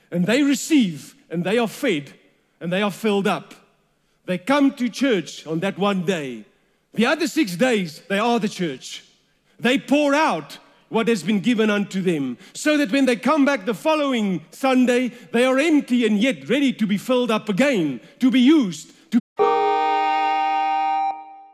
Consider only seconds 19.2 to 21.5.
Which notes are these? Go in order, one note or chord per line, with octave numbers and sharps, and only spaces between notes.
D#4 G#4 A#4 G5 D6